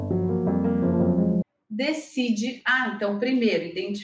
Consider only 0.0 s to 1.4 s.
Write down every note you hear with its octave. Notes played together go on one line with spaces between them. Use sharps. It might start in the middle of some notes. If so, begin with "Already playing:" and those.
Already playing: G1
F3 F#3
A#3
F2 G3
A#3
F#1 F3
F3
F2 F#3
G#3